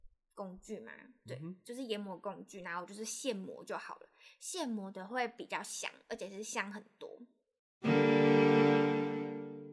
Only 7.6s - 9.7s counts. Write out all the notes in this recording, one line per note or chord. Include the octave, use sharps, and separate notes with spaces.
D3 G3 A#3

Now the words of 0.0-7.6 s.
工具嘛，对，嗯、就是研磨工具，然后就是现磨就好了。现磨的会比较香，而且是香很多。